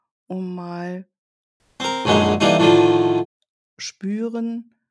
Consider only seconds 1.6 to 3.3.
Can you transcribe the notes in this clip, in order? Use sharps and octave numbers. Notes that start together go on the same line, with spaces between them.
C4 A#4
A#1 F#2 D3 G#3 D#4
D3 E3 G3 A#3 D#4
A2 D3 D#3 F3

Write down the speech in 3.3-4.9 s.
spüren